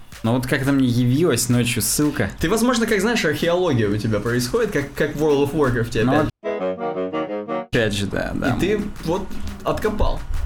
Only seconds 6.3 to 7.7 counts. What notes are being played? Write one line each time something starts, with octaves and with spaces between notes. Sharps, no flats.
G#3 B3 E4
F#2
D#3 F#3 A#3
F#2
D#3 F#3 A#3
G#2
D#3 F#3 A#3